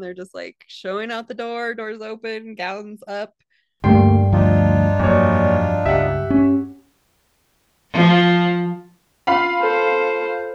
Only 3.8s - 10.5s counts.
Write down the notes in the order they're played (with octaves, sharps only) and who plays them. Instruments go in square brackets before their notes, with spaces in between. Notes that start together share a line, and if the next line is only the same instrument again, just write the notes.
[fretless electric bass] D2 A3 A#3 [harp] G2 G3 C7 [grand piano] G5 C6
[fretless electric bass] D2 F3 [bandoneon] D4 D#4 F4
[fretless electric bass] F2 F#3 [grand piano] A#2 C#5
[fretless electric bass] C#2 [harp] G4 [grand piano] E5 F#5
[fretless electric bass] C#4
[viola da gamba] F3
[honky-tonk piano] F4 F5 B5
[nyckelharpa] A4 C5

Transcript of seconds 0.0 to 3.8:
They're just like showing out the door, doors open, gowns up.